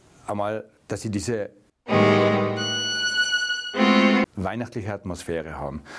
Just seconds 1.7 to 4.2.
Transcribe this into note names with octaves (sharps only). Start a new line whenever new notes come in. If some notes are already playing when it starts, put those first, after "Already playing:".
A2 D#3 G3 G#3 B3
F#6
G#3 A3 B3 C4 F4 F#4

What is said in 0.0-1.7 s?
einmal, dass sie diese